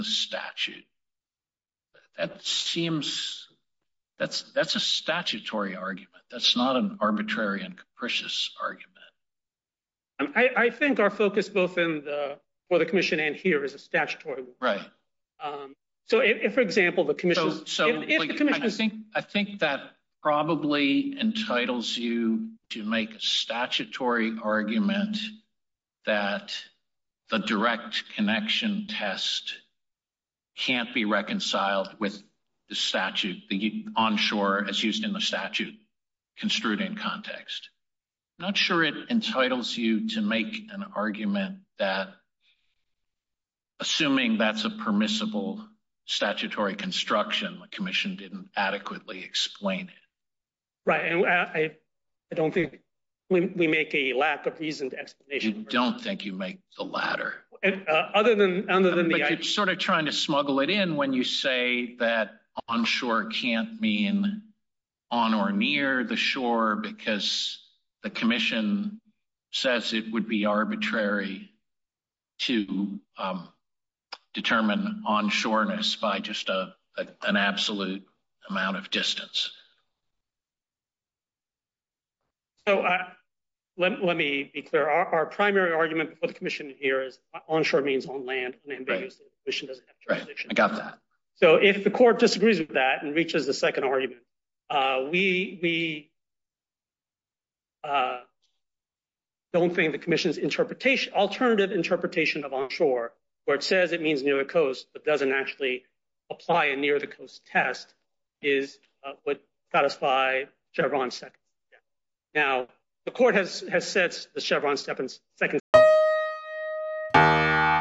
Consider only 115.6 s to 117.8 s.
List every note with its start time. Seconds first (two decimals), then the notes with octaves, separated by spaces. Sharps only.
115.74 D#5
117.14 D#2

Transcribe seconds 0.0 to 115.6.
statute. That seems, that's a statutory argument. That's not an arbitrary and capricious argument. I think our focus both in the, for the commission and here is a statutory. one. Right. Um, so if, for example, the commission. So I think that probably entitles you to make a statutory argument that the direct connection test can't be reconciled with the statute, the onshore as used in the statute construed in context. Not sure it entitles you to make an argument that assuming that's a permissible statutory construction, the commission didn't adequately explain it. Right. And I don't think we make a lack of reasoned explanation. You don't think you make the latter. Uh, other than, other than the. But you're sort of trying to smuggle it in when you say that onshore can't mean on or near the shore because the commission says it would be arbitrary to um, determine onshoreness by just an absolute amount of distance. So uh, let me be clear. Our primary argument for the commission here is onshore means on land. Unambiguously. The commission doesn't have jurisdiction. I got that. So if the court disagrees with that and reaches the second argument, uh, we uh, don't think the commission's interpretation, alternative interpretation of onshore, where it says it means near the coast, but doesn't actually apply a near the coast test is uh, what satisfy Chevron's second. Now, the court has said the Chevron second